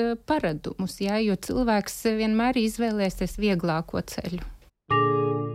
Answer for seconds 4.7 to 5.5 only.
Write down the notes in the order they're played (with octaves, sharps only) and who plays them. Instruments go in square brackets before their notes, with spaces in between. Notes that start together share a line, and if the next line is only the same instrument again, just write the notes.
[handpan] A#2 [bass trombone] D3 [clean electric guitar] G#4 [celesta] D6 A#6 F7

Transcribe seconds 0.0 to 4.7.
paradumus, jā, jo cilvēks vienmēr izvēlēsies vieglāko ceļu.